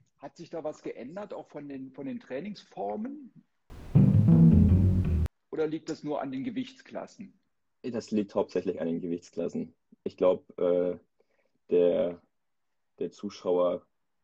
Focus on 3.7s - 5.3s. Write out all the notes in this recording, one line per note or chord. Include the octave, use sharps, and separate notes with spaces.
B2 D3 F#3 G3
G#2
E3 A#3
A#1 F2 G#3
G1 F#2 F#3
D#1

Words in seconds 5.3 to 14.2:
Oder liegt das nur an den Gewichtsklassen? Das liegt hauptsächlich an den Gewichtsklassen. Ich glaube, äh, der, der Zuschauer,